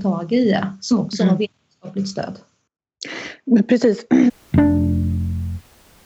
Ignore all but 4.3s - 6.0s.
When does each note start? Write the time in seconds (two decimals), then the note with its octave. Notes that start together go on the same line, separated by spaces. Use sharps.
4.54 F1 D4